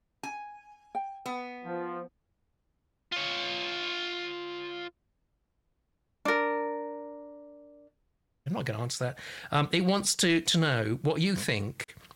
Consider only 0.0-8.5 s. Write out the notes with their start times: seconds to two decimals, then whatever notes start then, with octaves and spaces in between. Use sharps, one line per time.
0.23 G#5
0.95 G5
1.26 B3
1.64 F3
3.12 F4 C#5
6.25 D4 A#4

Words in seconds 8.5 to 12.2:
I'm not going to answer that." Um, it wants to to know what you think